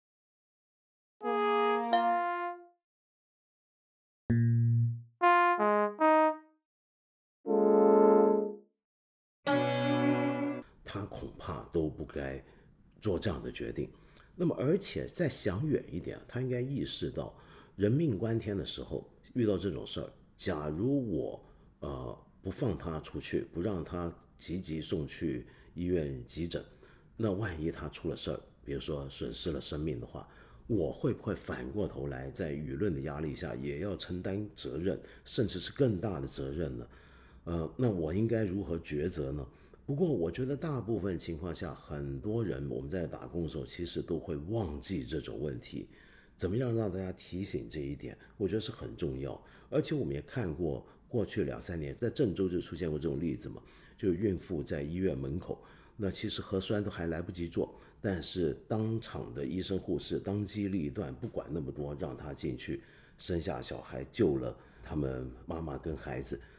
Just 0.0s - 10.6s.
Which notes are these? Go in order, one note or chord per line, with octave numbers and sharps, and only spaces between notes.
A#3 G#4
F4 F5
A#2
F4
G#3
D#4
G#3 A#3 C#4 F4 A4
B2 C#4 D4